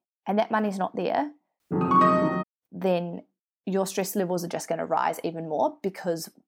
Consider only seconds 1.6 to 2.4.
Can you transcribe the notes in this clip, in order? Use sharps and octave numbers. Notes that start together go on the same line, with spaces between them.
F1 F2 D#3 F#3
D#6
C#6
D#5 D#6
D#3 F#3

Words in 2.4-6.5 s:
then your stress levels are just going to rise even more because